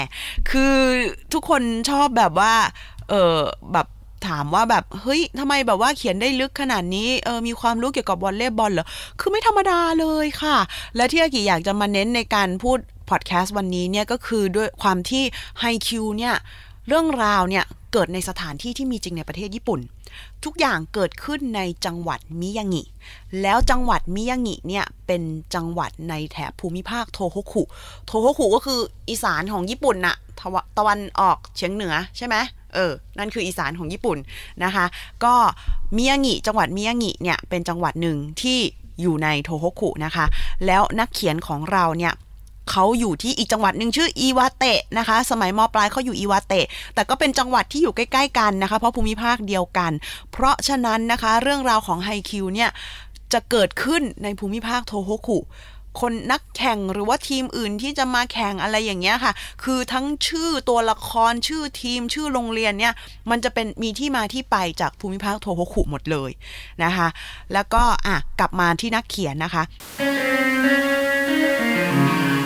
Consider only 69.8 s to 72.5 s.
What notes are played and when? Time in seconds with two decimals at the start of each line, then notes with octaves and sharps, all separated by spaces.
70.00 C#4
70.17 C4
70.64 C#4
71.28 D#4
71.44 C#4
71.59 A#3
71.75 F3
71.91 C#3
72.07 D#3
72.22 C#3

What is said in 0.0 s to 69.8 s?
คือทุกคนชอบแบบว่าเออแบบถามว่าแบบเฮ้ยทำไมแบบว่าเขียนได้ลึกขนาดนี้เออมีความรู้เกี่ยวกับวอลเลย์บอลเหรอคือไม่ธรรมดาเลยค่ะและที่อากิอยากจะมาเน้นในการพูดพอดแคสต์วันนี้เนี่ยก็คือด้วยความที่ไฮคิวเนี่ยเรื่องราวเนี่ยเกิดในสถานที่ที่มีจริงในประเทศญี่ปุ่นทุกอย่างเกิดขึ้นในจังหวัดมิยางิแล้วจังหวัดมิยางิเนี่ยเป็นจังหวัดในแถบภูมิภาคโทโฮคุโทโฮคุก็คืออีสานของญี่ปุ่นน่ะตะวันออกเฉียงเหนือใช่ไหมเออ นั่นคืออีสานของญี่ปุ่นนะคะก็มิยางิจังหวัดมิยางิเนี่ยเป็นจังหวัดหนึ่งที่อยู่ในโทโฮคุนะคะแล้วนักเขียนของเราเนี่ยเขาอยู่ที่อีกจังหวัดหนึ่งชื่ออีวาเตะนะคะ สมัยมปลายเขาอยู่อีวาเตะ แต่ก็เป็นจังหวัดที่อยู่ใกล้ ๆ กันนะคะ เพราะภูมิภาคเดียวกันเพราะฉะนั้นนะคะเรื่องราวของไฮคิวเนี่ยจะเกิดขึ้นในภูมิภาคโทโฮคุคนนักแข่งหรือว่าทีมอื่นที่จะมาแข่งอะไรอย่างเงี้ยค่ะคือทั้งชื่อตัวละครชื่อทีมชื่อโรงเรียนเนี่ยมันจะเป็นมีที่มาที่ไปจากภูมิภาคโทโฮคุหมดเลยนะคะแล้วก็อะกลับมาที่นักเขียนนะคะ